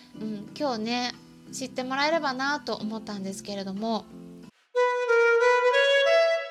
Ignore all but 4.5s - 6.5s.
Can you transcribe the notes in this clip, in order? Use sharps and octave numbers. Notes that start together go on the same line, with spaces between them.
B4
A#4
B4
B4
C#5
E5